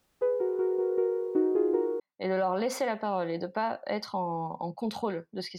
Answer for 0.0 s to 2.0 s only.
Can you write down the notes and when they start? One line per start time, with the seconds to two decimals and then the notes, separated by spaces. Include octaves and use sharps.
0.21 G#4 B4
0.40 F#4 A#4
0.59 F#4 A#4
0.78 F#4 A#4
0.97 F#4 A#4
1.35 D#4 F#4
1.55 F4 G#4
1.73 F#4 A#4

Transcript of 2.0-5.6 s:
et de leur laisser la parole et de pas être en, contrôle de ce qui